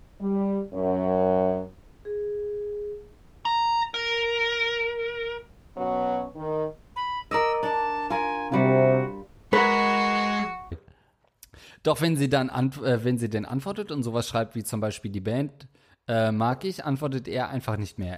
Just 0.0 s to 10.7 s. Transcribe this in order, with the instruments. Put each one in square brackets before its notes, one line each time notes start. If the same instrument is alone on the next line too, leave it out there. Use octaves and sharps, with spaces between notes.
[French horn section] G3
F#2
[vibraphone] G#4
[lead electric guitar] A#5
A#4
[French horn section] B2 F#3 B3 C#4 F#4
D#3
[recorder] B5
[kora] A#4 D5 D#5 [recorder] E6
[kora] D4 [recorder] A5
[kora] F4 A#4 [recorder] G#5
[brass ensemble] C3 [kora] G3 F4 [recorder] F#4
[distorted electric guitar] G#3 [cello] F#4 [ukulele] A#4 B4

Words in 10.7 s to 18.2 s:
Ja. Doch wenn sie dann, äh, wenn sie denn antwortet und sowas schreibt wie zum Beispiel die Band äh, mag ich, antwortet er einfach nicht mehr.